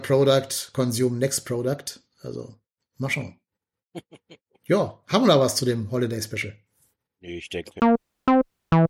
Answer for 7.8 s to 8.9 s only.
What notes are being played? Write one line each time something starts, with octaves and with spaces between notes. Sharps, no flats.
A#3
C4
E3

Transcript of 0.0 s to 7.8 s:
product, consume next product. Also, mal schauen. ja, haben wir da was zu dem Holiday Special? Nee, ich denke